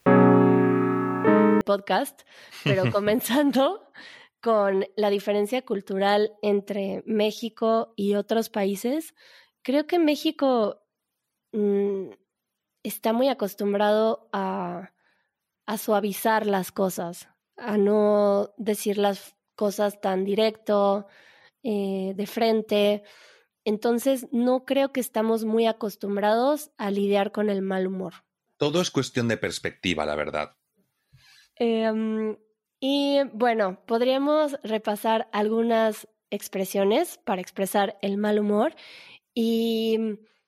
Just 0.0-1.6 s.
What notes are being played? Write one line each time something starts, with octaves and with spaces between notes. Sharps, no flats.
B2 F#3 C#4 G#4
G#3 D#4 A4